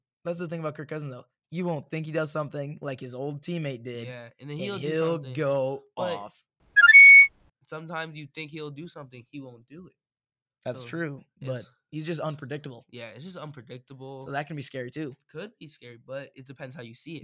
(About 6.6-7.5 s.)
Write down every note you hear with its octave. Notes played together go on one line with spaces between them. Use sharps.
G#6
F6
A6
C#7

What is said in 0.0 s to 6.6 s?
That's the thing about Kirk Cousins though. You won't think he does something like his old teammate did. Yeah, and then he'll, he'll, go But off.